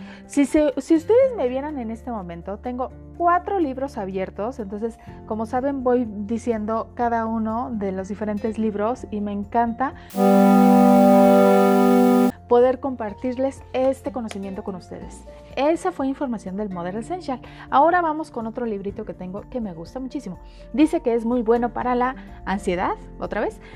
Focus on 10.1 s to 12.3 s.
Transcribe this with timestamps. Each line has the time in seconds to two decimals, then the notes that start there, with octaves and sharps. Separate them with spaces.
10.15 G3 B3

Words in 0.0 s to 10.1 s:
Si, si ustedes me vieran en este momento, tengo cuatro libros abiertos, entonces como saben voy diciendo cada uno de los diferentes libros y me encanta